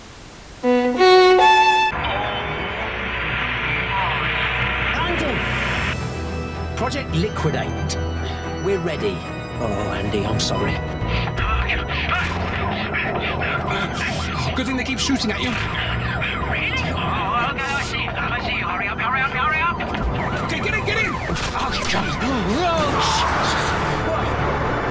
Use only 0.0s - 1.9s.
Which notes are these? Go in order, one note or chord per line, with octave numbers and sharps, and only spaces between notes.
B3
F#4
A5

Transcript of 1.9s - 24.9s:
Oh, Andy! Project Liquidate. We're ready. Oh, Andy, I'm sorry. Oh, good thing they keep shooting at you. Really? Oh, okay, I see. I see. Hurry up, hurry up, hurry up. Okay, get in, get in. Oh,